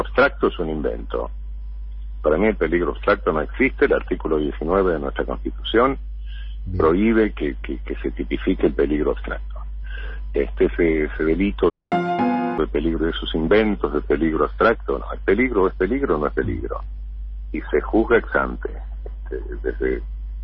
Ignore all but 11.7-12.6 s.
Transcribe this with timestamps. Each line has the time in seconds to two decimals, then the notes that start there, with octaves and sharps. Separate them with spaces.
11.92 F3 F5
12.19 B3 G#5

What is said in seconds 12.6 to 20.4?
de peligro, esos inventos de peligro abstracto, no, el peligro es peligro, no es peligro. Y se juzga ex ante. Este, desde,